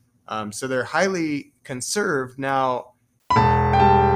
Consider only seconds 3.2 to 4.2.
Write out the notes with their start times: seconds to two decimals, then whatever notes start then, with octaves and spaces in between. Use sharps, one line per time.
3.30 B5
3.36 E1 A5
3.73 G5
3.80 G3 A5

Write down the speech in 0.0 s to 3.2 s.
um, so they're highly conserved now